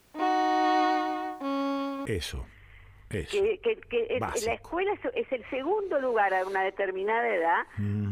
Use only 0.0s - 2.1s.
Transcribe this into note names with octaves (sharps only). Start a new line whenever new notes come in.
D#4 F#4
C#4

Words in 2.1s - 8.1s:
Eso. Que, que, la escuela es, el segundo lugar a una determinada edad mm.